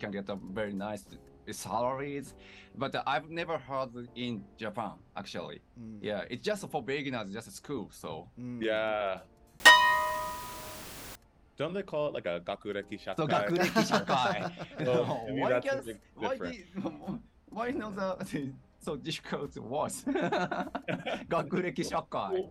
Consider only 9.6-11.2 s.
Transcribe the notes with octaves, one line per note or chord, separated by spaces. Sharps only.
D#5 B5 C6 D#6